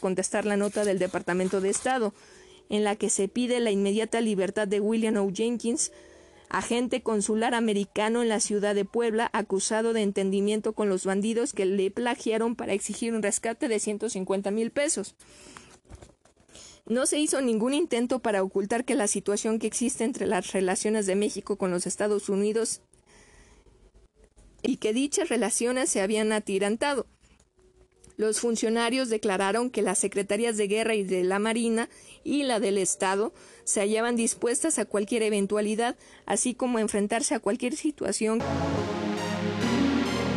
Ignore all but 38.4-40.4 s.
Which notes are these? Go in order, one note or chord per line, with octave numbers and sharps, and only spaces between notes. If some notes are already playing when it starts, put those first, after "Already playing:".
Already playing: F2 C#3 E3 A3 C#4
G#2 F3 G#3
A#5
E2 B2 G3 A#3 C#4 B5
C6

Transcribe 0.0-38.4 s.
contestar la nota del Departamento de Estado, en la que se pide la inmediata libertad de William O. Jenkins, agente consular americano en la ciudad de Puebla, acusado de entendimiento con los bandidos que le plagiaron para exigir un rescate de 150 mil pesos. No se hizo ningún intento para ocultar que la situación que existe entre las relaciones de México con los Estados Unidos y que dichas relaciones se habían atirantado. Los funcionarios declararon que las secretarías de guerra y de la Marina y la del Estado se hallaban dispuestas a cualquier eventualidad, así como a enfrentarse a cualquier situación